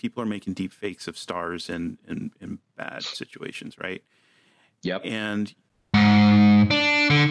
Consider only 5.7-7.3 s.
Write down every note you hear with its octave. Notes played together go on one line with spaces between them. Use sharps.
G#2
D4
D3